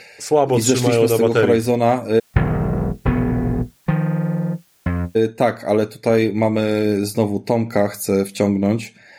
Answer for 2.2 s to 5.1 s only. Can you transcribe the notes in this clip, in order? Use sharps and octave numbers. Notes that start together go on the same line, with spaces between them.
E1 B1 G#2 D#3
E1 A#1 C#3 B3
D#3 F3
F2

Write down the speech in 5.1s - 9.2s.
Y, tak, ale tutaj mamy znowu Tomka, chcę wciągnąć.